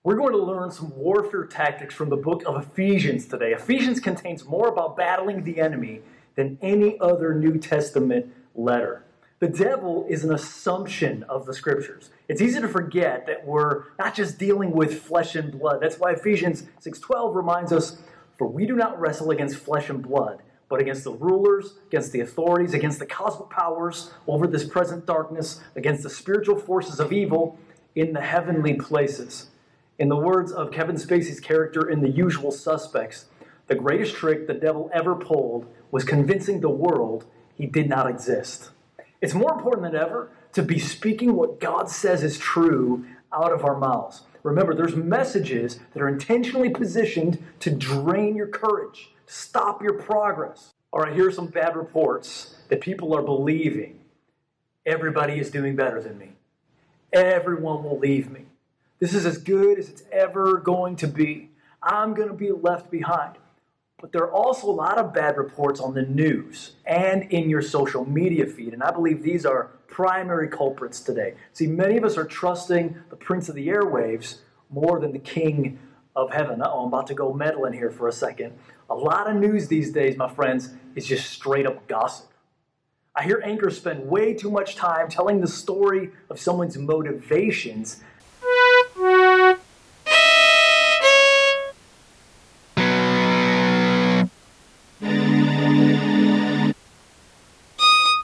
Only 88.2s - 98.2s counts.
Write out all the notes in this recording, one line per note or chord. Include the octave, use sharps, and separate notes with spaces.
B4
F#4
D#5 E5
C#5
F#3 B3
D3 G#3 B3 D4 A#5 A6
D#6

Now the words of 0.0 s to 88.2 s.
We're going to learn some warfare tactics from the book of Ephesians today. Ephesians contains more about battling the enemy than any other New Testament letter. The devil is an assumption of the scriptures. It's easy to forget that we're not just dealing with flesh and blood. That's why Ephesians 6:12 reminds us for we do not wrestle against flesh and blood, but against the rulers, against the authorities, against the cosmic powers over this present darkness, against the spiritual forces of evil in the heavenly places. In the words of Kevin Spacey's character in The Usual Suspects, the greatest trick the devil ever pulled was convincing the world he did not exist. It's more important than ever to be speaking what God says is true out of our mouths. Remember, there's messages that are intentionally positioned to drain your courage, stop your progress. All right, here are some bad reports that people are believing. Everybody is doing better than me. Everyone will leave me. This is as good as it's ever going to be. I'm going to be left behind. But there are also a lot of bad reports on the news and in your social media feed. And I believe these are primary culprits today. See, many of us are trusting the prince of the airwaves more than the king of heaven. oh, I'm about to go meddling here for a second. A lot of news these days, my friends, is just straight up gossip. I hear anchors spend way too much time telling the story of someone's motivations